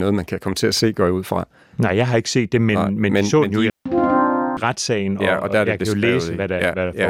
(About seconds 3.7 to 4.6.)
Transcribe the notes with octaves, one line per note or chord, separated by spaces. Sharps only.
C4
F4
D#4
C4
D4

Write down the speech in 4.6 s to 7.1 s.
retssagen, og, Ja, og der er det jeg kan jo beskrevet læse, hvad der, ja, hvad der ja.